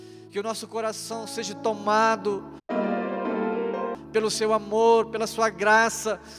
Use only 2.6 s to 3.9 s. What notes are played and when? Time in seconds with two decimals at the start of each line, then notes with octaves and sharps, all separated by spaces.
2.69 G3 A#3 F4 D#5
2.83 D5
2.97 C5
3.12 C5
3.25 G3 A#3 F4 A4
3.52 A#4
3.74 C5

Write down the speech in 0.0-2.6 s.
que o nosso coração seja tomado